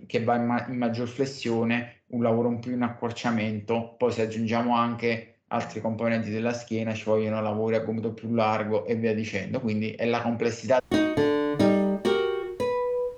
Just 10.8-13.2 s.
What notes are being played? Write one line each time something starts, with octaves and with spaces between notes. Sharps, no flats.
D#4 F#4
D3
G3 D#4
F#4 G4 A#4
B4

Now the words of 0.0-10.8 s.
che va in, ma- in, maggior flessione, un lavoro un più in accorciamento, poi se aggiungiamo anche altri componenti della schiena ci vogliono lavori a gomito più largo e via dicendo. Quindi è la complessità